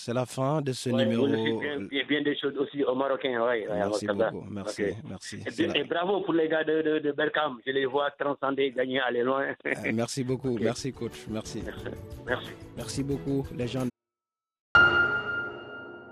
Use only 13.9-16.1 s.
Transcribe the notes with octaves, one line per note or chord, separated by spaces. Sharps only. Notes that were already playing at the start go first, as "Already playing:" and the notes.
F6